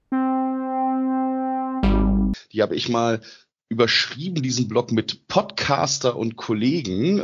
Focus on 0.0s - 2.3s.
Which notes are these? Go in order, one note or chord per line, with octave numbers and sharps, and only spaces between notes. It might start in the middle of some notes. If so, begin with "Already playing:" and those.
C4
G#1 G3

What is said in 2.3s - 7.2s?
die habe ich mal überschrieben, diesen Blog mit Podcaster und Kollegen.